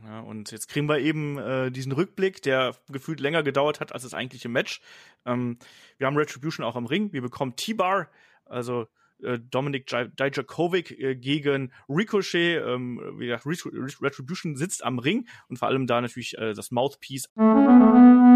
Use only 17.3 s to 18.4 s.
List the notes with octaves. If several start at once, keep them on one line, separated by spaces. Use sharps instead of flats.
A3
C#4
B3
A3
B3
B3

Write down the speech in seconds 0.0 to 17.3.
Ja. Und jetzt kriegen wir eben äh, diesen Rückblick, der gefühlt länger gedauert hat als das eigentliche Match. Ähm, wir haben Retribution auch am Ring. Wir bekommen T-Bar, also Dominik Dijakovic äh, gegen Ricochet. Ähm, wie gesagt, Retribution sitzt am Ring und vor allem da natürlich äh, das Mouthpiece